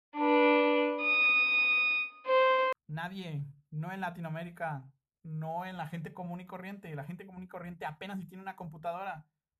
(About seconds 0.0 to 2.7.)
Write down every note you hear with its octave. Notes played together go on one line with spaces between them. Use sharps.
D4 B4
D#6
C5